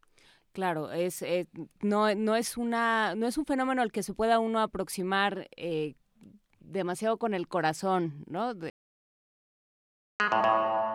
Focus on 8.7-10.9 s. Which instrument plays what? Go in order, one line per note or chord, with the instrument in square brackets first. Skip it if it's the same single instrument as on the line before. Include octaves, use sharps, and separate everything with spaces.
[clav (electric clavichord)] G#3
A2
A2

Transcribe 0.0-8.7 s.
Claro, es eh, no no es una no es un fenómeno al que se pueda uno aproximar eh, demasiado con el corazón, ¿no?